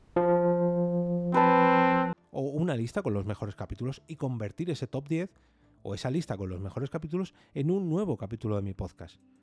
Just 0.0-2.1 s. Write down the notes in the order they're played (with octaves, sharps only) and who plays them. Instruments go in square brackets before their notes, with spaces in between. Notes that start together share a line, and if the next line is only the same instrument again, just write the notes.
[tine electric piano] F3
[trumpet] C4 [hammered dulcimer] B4 A5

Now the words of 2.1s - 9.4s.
o una lista con los mejores capítulos y convertir ese top 10 o esa lista con los mejores capítulos en un nuevo capítulo de mi podcast.